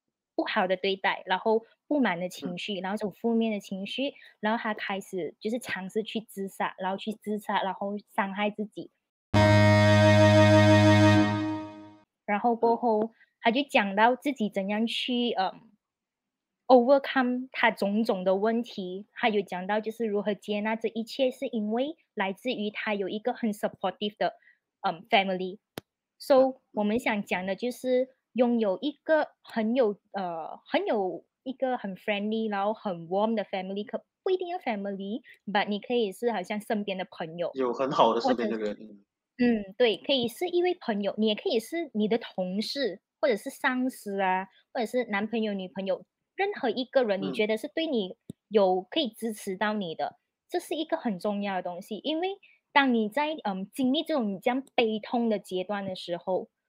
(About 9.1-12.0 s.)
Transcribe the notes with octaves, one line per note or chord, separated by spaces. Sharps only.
G#2 D#4